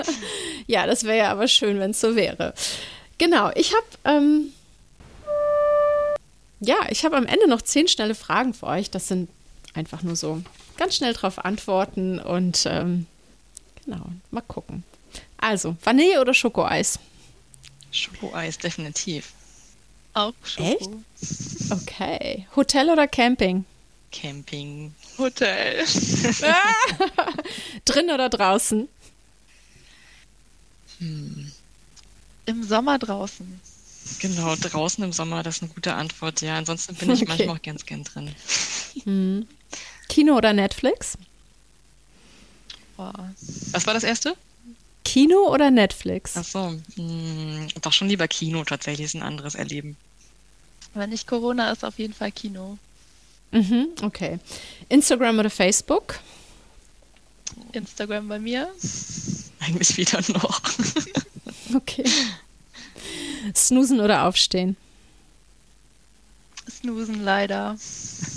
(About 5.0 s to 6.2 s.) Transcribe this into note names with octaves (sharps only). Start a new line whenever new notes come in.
D5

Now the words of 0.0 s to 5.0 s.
ja, das wäre ja aber schön, wenn es so wäre. Genau, ich habe ähm,